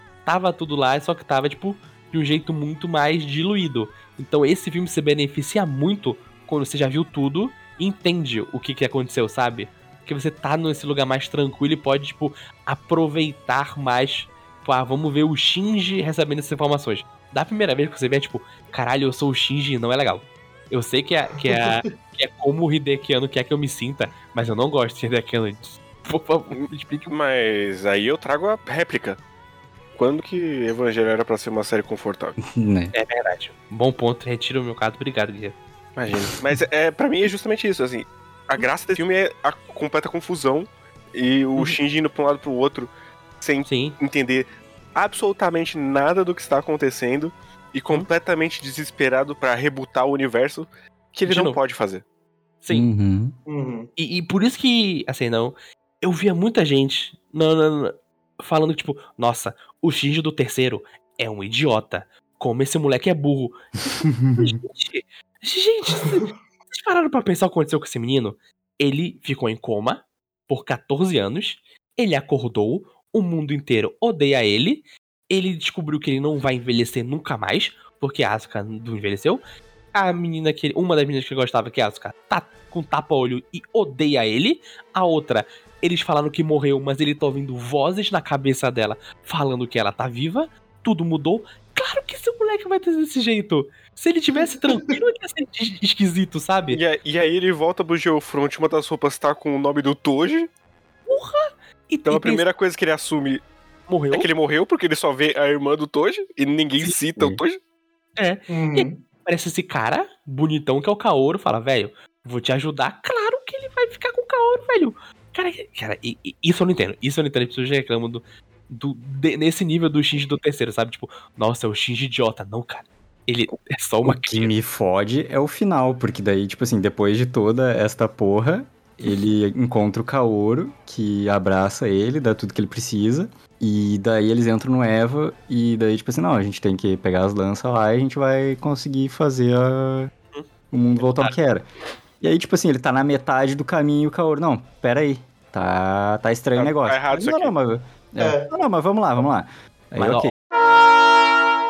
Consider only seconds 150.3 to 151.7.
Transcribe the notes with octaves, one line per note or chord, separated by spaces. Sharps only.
C#4 E4 A#4